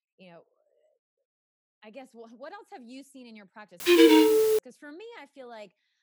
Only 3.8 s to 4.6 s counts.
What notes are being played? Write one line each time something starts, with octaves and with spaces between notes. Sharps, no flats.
F4
E4 A#4
D#4 A4